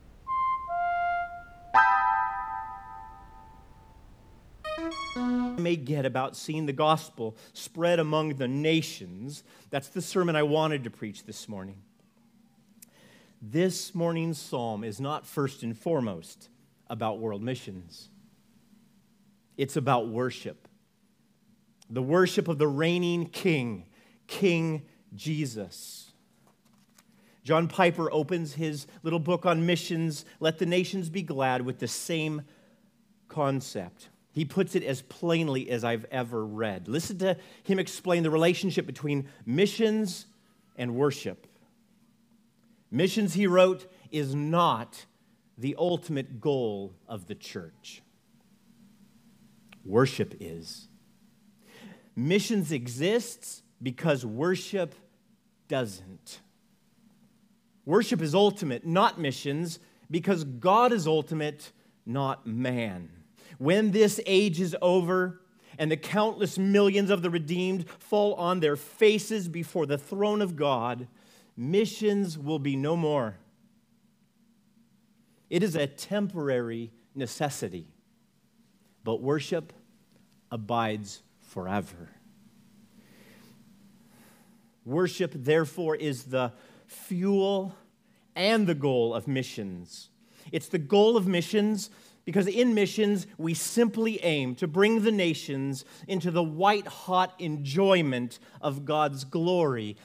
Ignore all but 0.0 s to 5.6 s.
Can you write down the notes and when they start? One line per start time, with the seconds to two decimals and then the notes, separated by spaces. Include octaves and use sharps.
0.28 C6
0.70 F5
1.74 G5 A5 B5 D#6 E6 G6
4.64 D#5
4.78 E4
4.91 C#6
5.16 B3